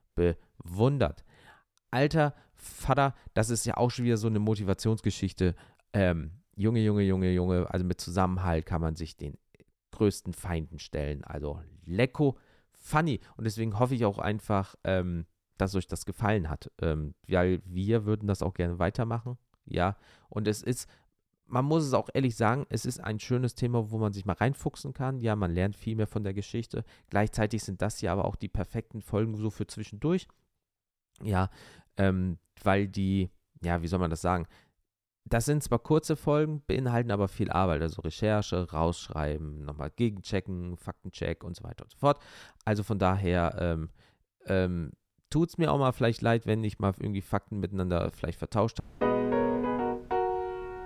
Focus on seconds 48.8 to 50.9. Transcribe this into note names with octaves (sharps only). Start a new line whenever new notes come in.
B2 G#3 B3 B4 D#5
A#4 C#5
G#4 B4
F#4 A#4
F#4 A#4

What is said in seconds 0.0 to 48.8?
bewundert. Alter Vater, das ist ja auch schon wieder so eine Motivationsgeschichte. Ähm, Junge, Junge, Junge, Junge, also mit Zusammenhalt kann man sich den größten Feinden stellen. Also lecko funny. Und deswegen hoffe ich auch einfach, ähm, dass euch das gefallen hat. Ähm, weil wir würden das auch gerne weitermachen. Ja, und es ist, man muss es auch ehrlich sagen, es ist ein schönes Thema, wo man sich mal reinfuchsen kann. Ja, man lernt viel mehr von der Geschichte. Gleichzeitig sind das ja aber auch die perfekten Folgen so für zwischendurch. Ja, ähm, weil die, ja, wie soll man das sagen? Das sind zwar kurze Folgen, beinhalten aber viel Arbeit, also Recherche, rausschreiben, nochmal gegenchecken, Faktencheck und so weiter und so fort. Also von daher ähm, ähm, tut es mir auch mal vielleicht leid, wenn ich mal irgendwie Fakten miteinander vielleicht vertauscht